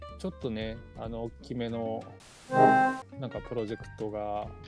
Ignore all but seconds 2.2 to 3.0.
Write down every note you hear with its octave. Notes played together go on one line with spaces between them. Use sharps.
C3 D#3 G#3 C4 C5